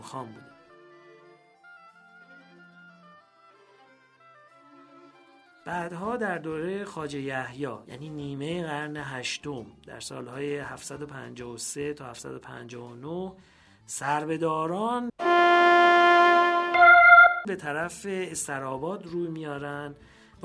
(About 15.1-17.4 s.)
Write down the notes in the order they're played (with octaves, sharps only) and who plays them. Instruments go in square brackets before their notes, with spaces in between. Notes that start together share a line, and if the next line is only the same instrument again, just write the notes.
[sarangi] F4
[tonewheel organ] F5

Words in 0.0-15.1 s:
خان بوده. بعدها در دوره خاجه یحیی یعنی نیمه قرن هشتم در سالهای 753 تا 759 سربداران